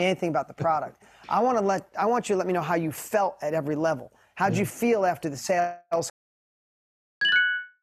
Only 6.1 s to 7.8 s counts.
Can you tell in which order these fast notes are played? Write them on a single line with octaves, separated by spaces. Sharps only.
G#6 F#7 A6 F#6 C#7